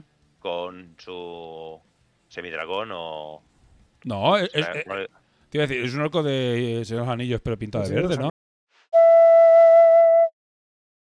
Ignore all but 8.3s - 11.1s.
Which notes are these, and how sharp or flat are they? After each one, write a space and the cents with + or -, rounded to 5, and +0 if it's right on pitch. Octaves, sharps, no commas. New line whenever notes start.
E5 +15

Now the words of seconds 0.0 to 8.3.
con su semidragón o No, es, O sea, es- vale, te iba a decir, es un orco de eh, Señor de los Anillos, pero pintado de verde, ¿no?